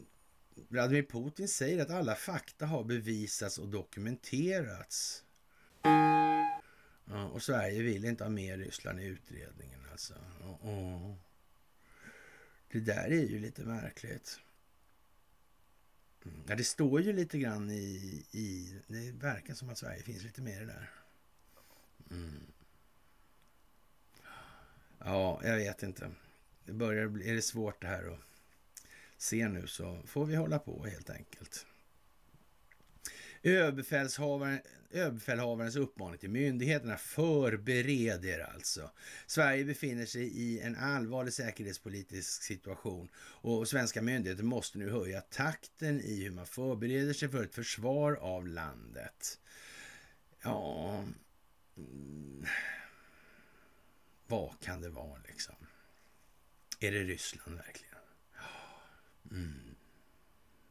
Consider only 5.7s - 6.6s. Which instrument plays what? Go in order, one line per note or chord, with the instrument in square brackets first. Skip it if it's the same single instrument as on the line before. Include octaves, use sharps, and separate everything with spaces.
[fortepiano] D#3 [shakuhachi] G#5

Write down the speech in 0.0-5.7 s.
Vladimir Putin säger att alla fakta har bevisats och dokumenterats.